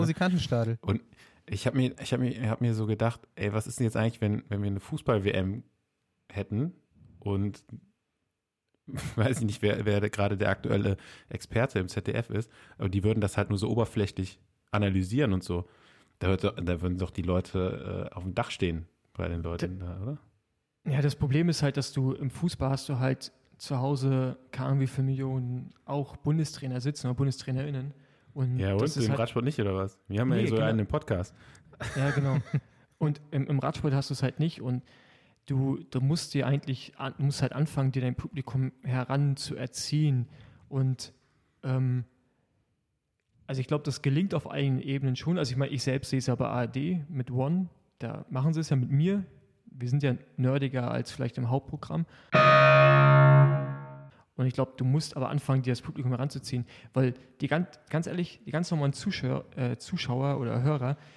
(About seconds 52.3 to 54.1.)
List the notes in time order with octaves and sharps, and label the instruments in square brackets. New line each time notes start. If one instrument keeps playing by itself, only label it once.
[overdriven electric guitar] C#3 D#5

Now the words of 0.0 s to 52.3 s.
Musikantenstadel. Und ich habe mir, ich habe mir, hab mir so gedacht, ey, was ist denn jetzt eigentlich, wenn, wenn wir eine Fußball-WM hätten und weiß ich nicht, wer, wer gerade der aktuelle Experte im ZDF ist, aber die würden das halt nur so oberflächlich analysieren und so. Da, wird, da würden doch die Leute äh, auf dem Dach stehen bei den Leuten da, oder? Ja, das Problem ist halt, dass du im Fußball hast du halt zu Hause, keine Ahnung wie viele Millionen, auch Bundestrainer sitzen oder BundestrainerInnen. Und Ja, und im halt, Radsport nicht, oder was? Wir haben Nee, ja so genau. einen im Podcast. Ja, genau. Und im, im Radsport hast du es halt nicht und du, du musst dir eigentlich, musst halt anfangen, dir dein Publikum heran zu erziehen und ähm, also ich glaube, das gelingt auf einigen Ebenen schon. Also ich meine, ich selbst sehe es ja bei ARD mit One, da machen sie es ja mit mir. Wir sind ja nerdiger als vielleicht im Hauptprogramm.